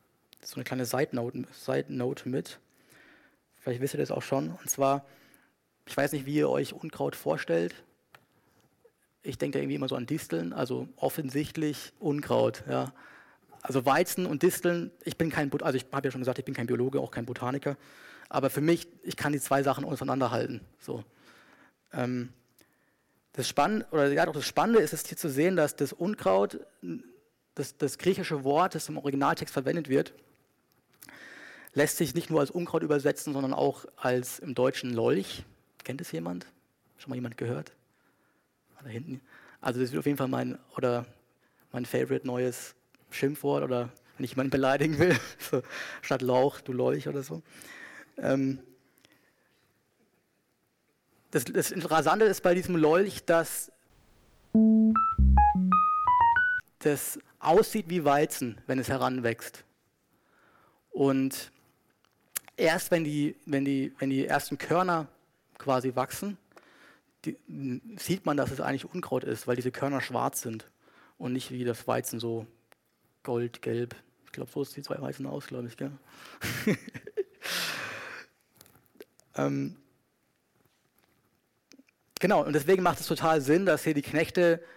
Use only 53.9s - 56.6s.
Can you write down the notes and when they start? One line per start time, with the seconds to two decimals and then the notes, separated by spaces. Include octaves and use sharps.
54.55 A3
54.96 E6
55.19 C2
55.37 G#5
55.55 F#3
55.72 D#6
56.07 B5
56.21 A#5
56.36 F#6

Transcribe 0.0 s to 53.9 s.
so eine kleine Side Note, Side mit. Vielleicht wisst ihr das auch schon. Und zwar, ich weiß nicht, wie ihr euch Unkraut vorstellt. Ich denke irgendwie immer so an Disteln, also offensichtlich Unkraut. Ja. Also Weizen und Disteln, ich bin kein, also ich habe ja schon gesagt, ich bin kein Biologe, auch kein Botaniker, aber für mich, ich kann die zwei Sachen auseinanderhalten. So. Ähm, das Spannende, oder ja, doch das Spannende ist es hier zu sehen, dass das Unkraut, das, das griechische Wort, das im Originaltext verwendet wird, lässt sich nicht nur als Unkraut übersetzen, sondern auch als im Deutschen Lolch. Kennt es jemand? Schon mal jemand gehört? Da hinten. Also das wird auf jeden Fall mein, oder mein favorite neues Schimpfwort oder wenn ich jemanden beleidigen will, so, statt Lauch, du Leuch oder so. Ähm, das, das Interessante ist bei diesem Lolch, dass